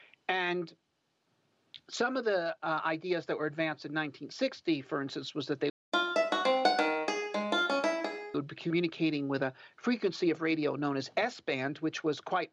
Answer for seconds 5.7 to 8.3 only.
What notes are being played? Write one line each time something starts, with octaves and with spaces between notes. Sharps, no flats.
F4
E5
F#4
C4
F#5
D#3
G#4
G#3
F4
C#4
E4
G#4